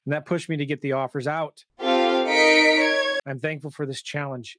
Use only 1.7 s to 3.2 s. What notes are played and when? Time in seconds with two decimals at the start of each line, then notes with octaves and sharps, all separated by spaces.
1.81 C4 F4 G4 A4 F5
2.28 D#4 A#4 D#5 B6 C#7 D7
2.80 C#5 G#6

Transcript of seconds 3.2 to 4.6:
I'm thankful for this challenge.